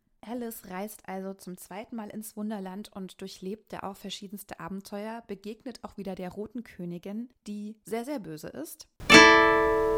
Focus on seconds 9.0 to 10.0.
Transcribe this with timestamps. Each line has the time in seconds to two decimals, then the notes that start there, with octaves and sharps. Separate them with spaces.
9.10 E4 A4 D5